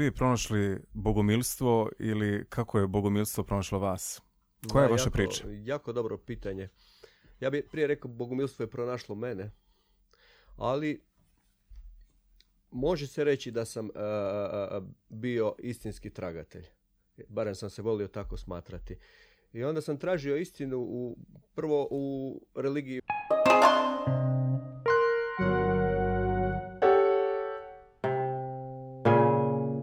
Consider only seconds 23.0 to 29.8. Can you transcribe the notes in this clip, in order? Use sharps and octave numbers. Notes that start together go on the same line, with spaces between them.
G#5
D#5
C4 G#4 C5
D4 F5 C6
C3
A#4 C6 F#6
G1 F#3 F#5
G4 A4 C#5 F#5
C3
A#2 C#3 G#4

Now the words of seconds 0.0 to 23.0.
vi pronašli bogomilstvo ili kako je bogomilstvo pronašlo vas? Koja je Da, vaša jako, priča? Jako dobro pitanje. Ja bih prije rekao bogumilstvo je pronašlo mene, ali može se reći da sam e, e, bio istinski tragatelj. Barem sam se volio tako smatrati. I onda sam tražio istinu u, prvo u religiji